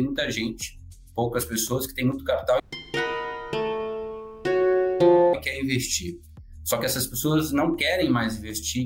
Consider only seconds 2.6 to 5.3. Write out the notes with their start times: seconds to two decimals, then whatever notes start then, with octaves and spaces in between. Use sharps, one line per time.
2.72 C6
2.94 A#4 D#5 F#5 B5
3.53 A3
4.45 F#4 C#5
5.00 F3